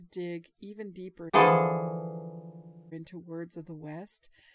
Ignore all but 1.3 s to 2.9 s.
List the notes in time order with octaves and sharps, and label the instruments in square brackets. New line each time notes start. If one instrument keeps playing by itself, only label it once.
[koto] D3 E3 F3 G#4 A4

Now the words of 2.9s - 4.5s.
into Words of the West,